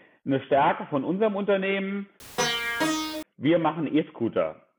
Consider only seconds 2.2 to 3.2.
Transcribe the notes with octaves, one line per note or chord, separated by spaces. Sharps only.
A#3
D#4